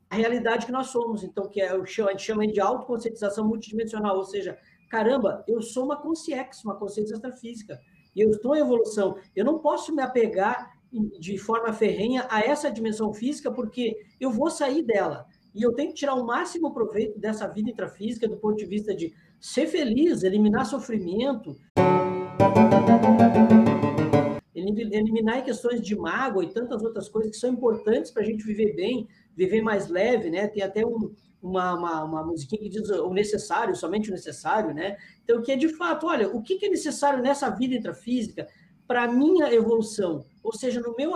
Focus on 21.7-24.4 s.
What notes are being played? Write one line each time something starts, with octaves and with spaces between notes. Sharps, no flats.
D3 F#3
D#3 G3
F#3 A3
D#3 G3
G3 A#3
A3 C4
G3 A#3
F#3 A3
F#3 A3
D3 F#3
D3
D#3
D3